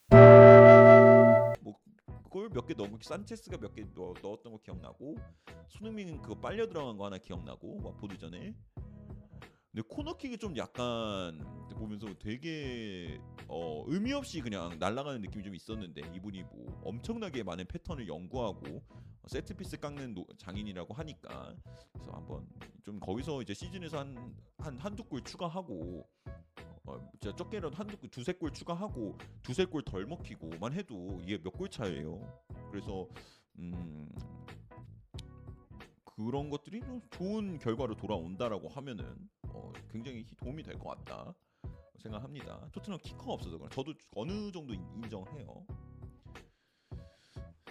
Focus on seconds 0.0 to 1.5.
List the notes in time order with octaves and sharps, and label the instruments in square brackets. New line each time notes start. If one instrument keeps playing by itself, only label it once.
[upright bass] A#2 [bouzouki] D4 [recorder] G4 [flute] E5